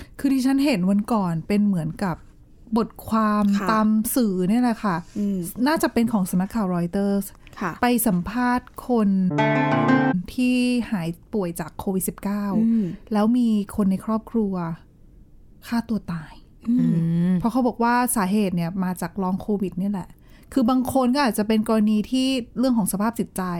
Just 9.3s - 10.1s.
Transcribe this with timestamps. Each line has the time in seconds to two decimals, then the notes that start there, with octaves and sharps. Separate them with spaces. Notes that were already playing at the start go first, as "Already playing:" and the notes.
Already playing: D3
9.38 A3
9.55 C4
9.71 A#2
9.88 C4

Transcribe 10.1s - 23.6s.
ที่หายป่วยจากโควิดอื ม -19 แล้วมีคนในครอบครัว ฆ่าตัวตายอืมเพราะเขาบอกว่าสาเหตุเนี่ยมาจากลองโควิดเนี่ยแหละคือบางคนก็อาจจะเป็นกรณีที่เรื่องของสภาพจิตใจ